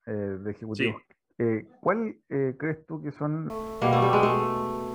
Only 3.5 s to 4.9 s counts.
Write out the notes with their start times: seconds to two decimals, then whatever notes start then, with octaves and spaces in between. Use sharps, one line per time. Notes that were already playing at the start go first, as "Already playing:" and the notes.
Already playing: A3
3.81 B2 G3 A#3
3.93 A3
4.02 G3
4.13 G#3
4.23 A3